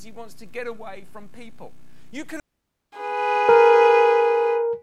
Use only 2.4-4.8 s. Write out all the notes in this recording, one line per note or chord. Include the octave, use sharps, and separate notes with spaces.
G#4 B4
A#4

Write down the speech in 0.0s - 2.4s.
he wants to get away from people. You can